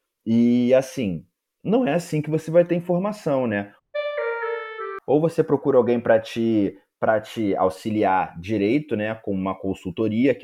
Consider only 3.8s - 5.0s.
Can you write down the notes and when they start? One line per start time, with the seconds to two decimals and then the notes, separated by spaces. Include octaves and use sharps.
3.95 D5
4.18 A#4
4.43 A4
4.80 G4